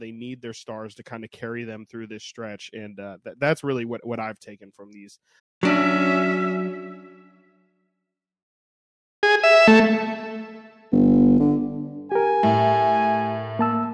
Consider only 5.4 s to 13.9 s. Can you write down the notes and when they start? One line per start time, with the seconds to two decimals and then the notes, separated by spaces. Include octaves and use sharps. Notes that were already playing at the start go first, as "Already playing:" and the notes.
5.63 F#3 C#4 D4 E5
9.23 G#4
9.44 E5
9.67 A3
10.92 G1
11.40 D3
12.12 G4 A#4 G#5
12.43 A2
13.59 A#3 A5 E6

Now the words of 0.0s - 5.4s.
They need their stars to kind of carry them through this stretch, and uh, th- that's really what what I've taken from these